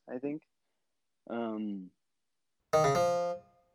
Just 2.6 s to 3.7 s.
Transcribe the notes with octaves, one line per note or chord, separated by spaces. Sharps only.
D#3
C#3
F3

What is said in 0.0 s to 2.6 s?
I think. Um.